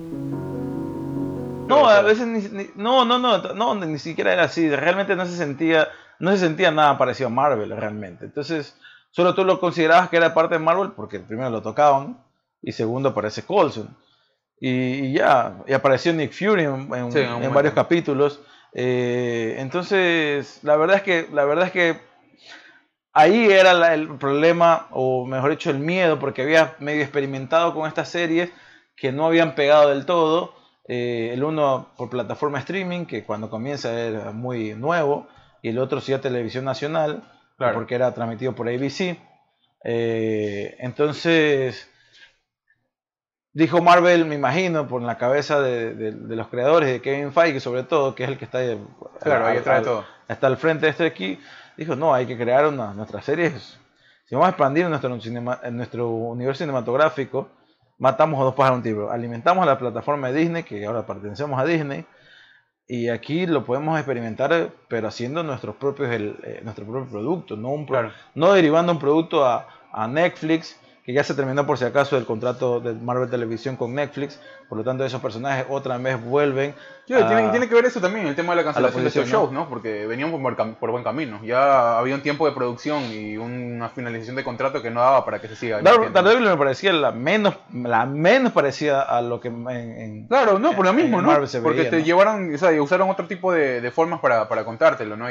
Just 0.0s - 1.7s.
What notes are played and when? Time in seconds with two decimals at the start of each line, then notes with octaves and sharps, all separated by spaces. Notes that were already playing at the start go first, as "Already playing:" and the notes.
Already playing: E3
0.12 C#3
0.32 F#2
0.53 B3
0.74 E3
0.94 C#3
1.16 F#2
1.37 B3